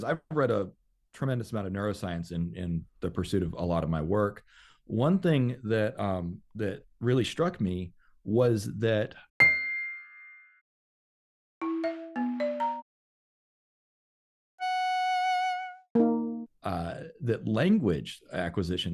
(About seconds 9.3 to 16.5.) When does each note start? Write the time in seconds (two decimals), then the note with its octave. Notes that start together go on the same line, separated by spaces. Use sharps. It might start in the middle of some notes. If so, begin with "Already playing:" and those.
9.40 C7
11.62 E4
11.84 E5
12.16 B3
12.40 D5
12.60 A#5
14.61 F#5
15.95 A#3 D#4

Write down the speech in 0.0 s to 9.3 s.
I've read a tremendous amount of neuroscience in in the pursuit of a lot of my work, one thing that um, that really struck me was that